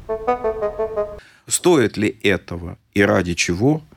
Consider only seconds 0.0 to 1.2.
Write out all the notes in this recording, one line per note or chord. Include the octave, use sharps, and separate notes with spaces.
A3
B3
A3
G#3
A3
G#3